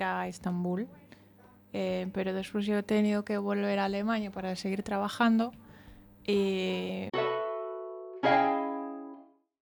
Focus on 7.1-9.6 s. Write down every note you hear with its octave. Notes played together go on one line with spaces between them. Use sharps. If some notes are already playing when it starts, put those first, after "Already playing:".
F#4 A4 B4 E5
C#4 E4 G#4 D#5 F5 G5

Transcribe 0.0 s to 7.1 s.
a Estambul, eh, pero después yo he tenido que volver a Alemania para seguir trabajando y